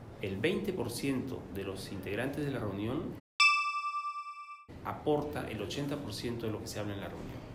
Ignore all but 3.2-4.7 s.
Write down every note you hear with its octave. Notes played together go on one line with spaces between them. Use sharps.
D6 E7